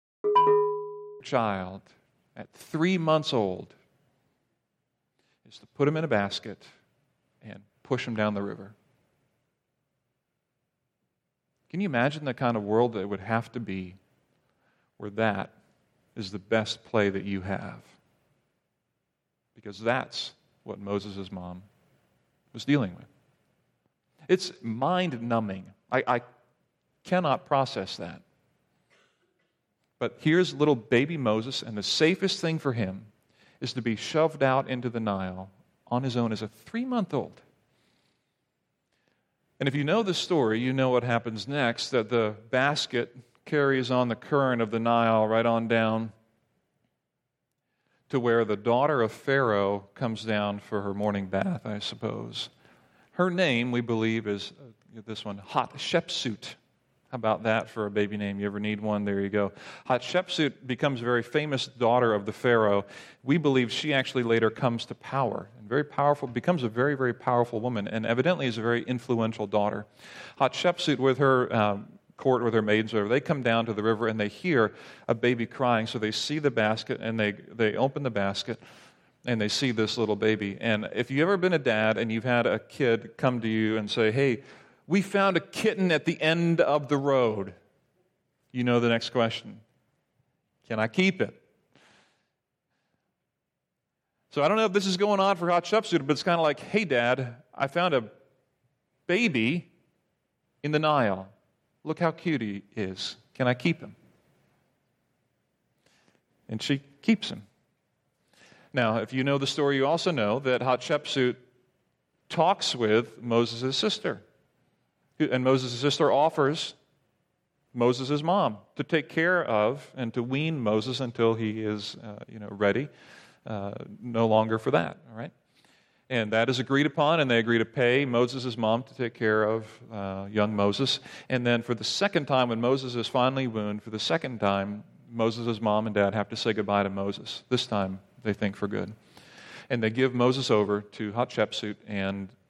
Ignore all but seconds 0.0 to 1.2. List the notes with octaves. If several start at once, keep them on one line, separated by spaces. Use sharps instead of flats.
G#4
B5
G#4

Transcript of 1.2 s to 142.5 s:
child at three months old is to put him in a basket and push him down the river? Can you imagine the kind of world that it would have to be where that is the best play that you have? Because that's what Moses' mom was dealing with. It's mind numbing. I, I cannot process that. But here's little baby Moses, and the safest thing for him is to be shoved out into the Nile on his own as a three month old. And if you know the story, you know what happens next that the basket carries on the current of the Nile right on down to where the daughter of Pharaoh comes down for her morning bath, I suppose. Her name, we believe, is uh, this one, Hatshepsut. How about that for a baby name? You ever need one? There you go. Hatshepsut becomes a very famous daughter of the Pharaoh. We believe she actually later comes to power and very powerful, becomes a very, very powerful woman, and evidently is a very influential daughter. Hatshepsut, with her um, court with her maids, whatever, they come down to the river and they hear a baby crying. So they see the basket and they, they open the basket and they see this little baby. And if you've ever been a dad and you've had a kid come to you and say, Hey, we found a kitten at the end of the road, you know the next question Can I keep it? So I don't know if this is going on for Hot Hatshepsut, but it's kind of like, Hey, dad, I found a baby in the Nile. Look how cute he is. Can I keep him? And she keeps him. Now, if you know the story, you also know that Hatshepsut talks with Moses' sister. And Moses' sister offers Moses' mom to take care of and to wean Moses until he is uh, you know, ready, uh, no longer for that. All right? And that is agreed upon, and they agree to pay Moses' mom to take care of uh, young Moses. And then for the second time, when Moses is finally wounded, for the second time, Moses' mom and dad have to say goodbye to Moses. This time, they think for good. And they give Moses over to Hatshepsut and